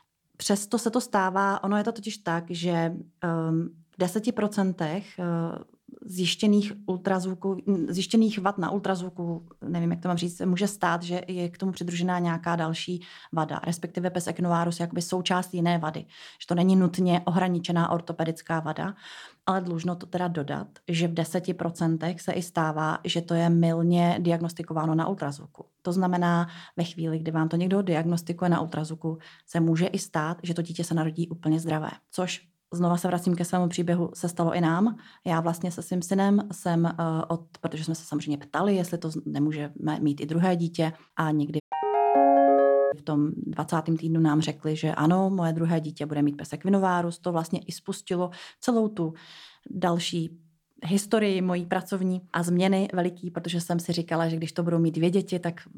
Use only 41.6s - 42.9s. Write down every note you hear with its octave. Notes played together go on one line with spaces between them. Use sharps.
G5 A#5
G#4
F5 G#5
G5
C#4 C#5 F5
C#5
G#4
C#5